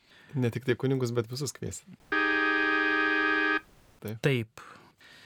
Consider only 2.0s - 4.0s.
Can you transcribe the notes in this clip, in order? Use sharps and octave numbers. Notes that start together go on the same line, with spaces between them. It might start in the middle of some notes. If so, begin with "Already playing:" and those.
D#4 G4 G#4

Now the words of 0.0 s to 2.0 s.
Ne tik tai kunigus, bet visus kviesim.